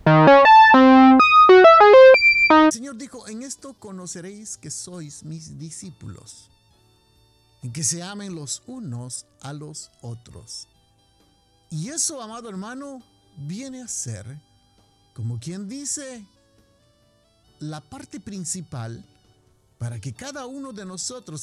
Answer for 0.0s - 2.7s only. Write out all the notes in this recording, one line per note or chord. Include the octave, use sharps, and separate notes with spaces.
D#3
C#4
A5
C4
D#6
F#4
E5
G#4
C5
D7
D#4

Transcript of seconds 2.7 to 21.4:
Señor dijo, en esto conoceréis que sois mis discípulos, en que se amen los unos a los otros. Y eso, amado hermano, viene a ser como quien dice, la parte principal para que cada uno de nosotros